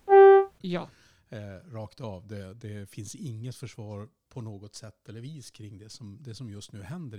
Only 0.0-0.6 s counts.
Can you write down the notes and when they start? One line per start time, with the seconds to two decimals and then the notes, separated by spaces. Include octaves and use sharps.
0.10 G4